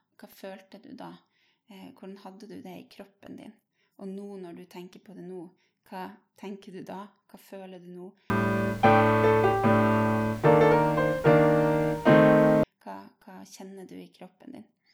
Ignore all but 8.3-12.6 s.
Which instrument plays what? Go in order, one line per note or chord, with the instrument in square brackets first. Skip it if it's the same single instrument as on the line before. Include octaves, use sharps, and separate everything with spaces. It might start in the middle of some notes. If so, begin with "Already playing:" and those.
Already playing: [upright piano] A2 G3 D4
A2 A3 D4 G5
A4
G4
A2 A3 D4
D#3 A#3 D4 A4
A4
A#4
C5
D#3 A#3 D4 A#4
D#3 A3 C4 D#4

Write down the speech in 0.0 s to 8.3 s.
Hva følte du da? Eh, hvordan hadde du det i kroppen din? Og nå når du tenker på det nå, hva tenker du da? Hva føler du nå?